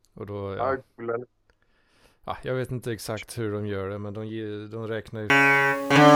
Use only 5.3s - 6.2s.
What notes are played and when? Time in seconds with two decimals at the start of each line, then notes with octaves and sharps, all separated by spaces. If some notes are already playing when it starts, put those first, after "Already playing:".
Already playing: C#3
5.90 C#3
5.96 D3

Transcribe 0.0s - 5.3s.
Och då, Ja, ja, jag vet inte exakt hur de gör det, men de, ger, de räknar ju